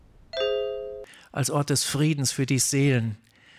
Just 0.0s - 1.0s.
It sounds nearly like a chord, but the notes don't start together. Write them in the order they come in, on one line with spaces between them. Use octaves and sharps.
E5 C5 G#4